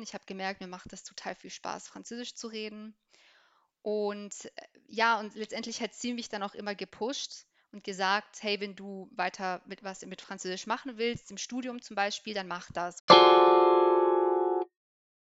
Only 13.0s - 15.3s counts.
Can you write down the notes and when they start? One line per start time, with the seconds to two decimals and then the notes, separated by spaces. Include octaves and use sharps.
13.10 F4 F#4 G#4 A4 C5 D5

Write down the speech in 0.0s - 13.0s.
Ich habe gemerkt, mir macht das total viel Spaß, Französisch zu reden. Und äh, ja, und letztendlich hat sie mich dann auch immer gepusht und gesagt, hey, wenn du weiter mit was mit Französisch machen willst, im Studium zum Beispiel, dann mach das.